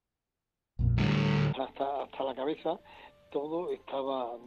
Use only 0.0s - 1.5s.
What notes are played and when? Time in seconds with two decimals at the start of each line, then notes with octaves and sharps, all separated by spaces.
0.79 A#1 F2 A#2
0.98 D2 A2 G3